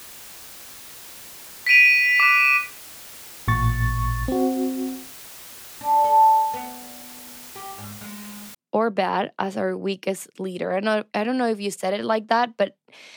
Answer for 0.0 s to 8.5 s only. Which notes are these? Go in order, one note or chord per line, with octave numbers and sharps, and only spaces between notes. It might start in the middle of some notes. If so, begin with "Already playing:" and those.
B6 D7 D#7 F7
D6 F#6
A1 A#2 C#6 A6
C4 F#4
D4
A4
B3
G4
G#2
G#3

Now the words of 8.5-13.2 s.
or bad as our weakest leader. I don't, I don't know if you said it like that, but